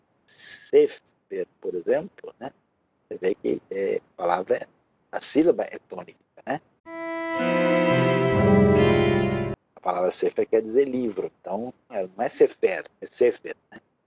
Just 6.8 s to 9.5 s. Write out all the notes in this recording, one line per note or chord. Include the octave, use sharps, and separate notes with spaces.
E4
F3 B3 D#4 C5 F#6
C3 F#3 G4
F1 G#2 G3
C2 G#3 F4 C#5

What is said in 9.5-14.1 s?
A palavra sefer quer dizer livro, então é, não é sefer, é sefer, né?